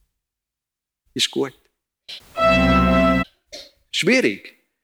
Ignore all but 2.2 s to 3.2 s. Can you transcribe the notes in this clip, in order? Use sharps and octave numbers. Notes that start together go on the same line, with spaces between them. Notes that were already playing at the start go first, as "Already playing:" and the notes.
C2 B2 F#3 C4 E5
E5